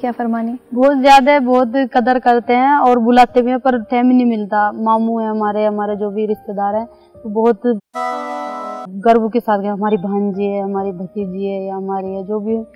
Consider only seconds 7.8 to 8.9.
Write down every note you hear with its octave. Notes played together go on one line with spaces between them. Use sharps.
B3 E5
D4
B3
G#3
B3